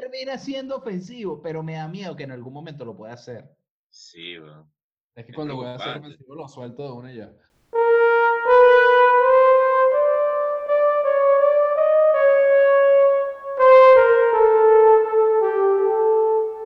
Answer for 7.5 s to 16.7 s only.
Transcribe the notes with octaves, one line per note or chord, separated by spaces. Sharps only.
A#4
B4
C5
D5
D5
C#5
D5
D#5
C#5
C5
A#4
A4
A4
G4
A4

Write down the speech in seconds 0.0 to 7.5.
termina siendo ofensivo, pero me da miedo que en algún momento lo pueda hacer. Sí, bro. Es que es cuando voy a hacer ofensivo lo suelto de una y ya.